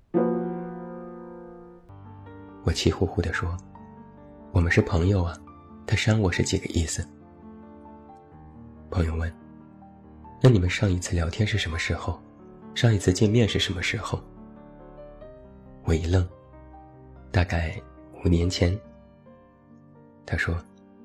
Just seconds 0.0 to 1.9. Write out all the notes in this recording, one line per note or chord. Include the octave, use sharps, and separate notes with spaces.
F3 A#3 F#4 B4 C5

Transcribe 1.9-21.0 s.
我气呼呼地说：“我们是朋友啊，他删我是几个意思？”朋友问：“那你们上一次聊天是什么时候？上一次见面是什么时候？”我一愣，大概五年前。他说